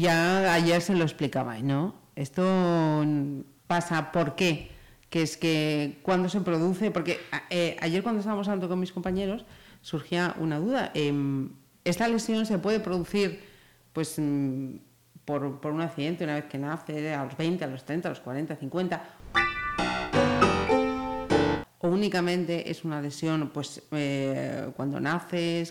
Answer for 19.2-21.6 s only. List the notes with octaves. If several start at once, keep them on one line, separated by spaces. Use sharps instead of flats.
D6 F#6 A6 B6 D7 E7
B1
G1 D#2 B3 C#5
F1 G3 D#6 E7
C4 A4 D7
F#1 E3 D4 A4